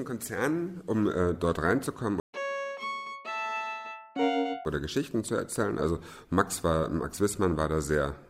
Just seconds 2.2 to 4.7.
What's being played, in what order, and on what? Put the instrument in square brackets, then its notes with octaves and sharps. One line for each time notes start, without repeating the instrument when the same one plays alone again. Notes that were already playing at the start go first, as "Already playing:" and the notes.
[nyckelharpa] C#5
C#6
E5 A5
[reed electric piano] C#4 A#4 [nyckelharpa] F5 F#5